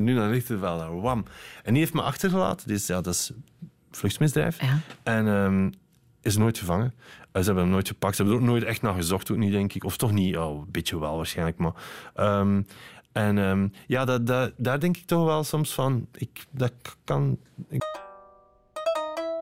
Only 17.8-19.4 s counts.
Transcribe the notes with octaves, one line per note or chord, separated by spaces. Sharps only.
D#5
B2 G3
D#5
E5
D#4 D#5
E4 E5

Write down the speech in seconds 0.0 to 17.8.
nu naar Lichtervelde? Wam. En die heeft me achtergelaten. Dus ja, dat is vluchtmisdrijf. Ja. En ehm, is nooit gevangen. Eh, ze hebben hem nooit gepakt. Ze hebben er ook nooit echt naar gezocht, ook niet, denk ik. Of toch niet, oh, een beetje wel waarschijnlijk. Maar, ehm, en ehm, ja, dat, dat, daar denk ik toch wel soms van... Ik, dat kan, ik,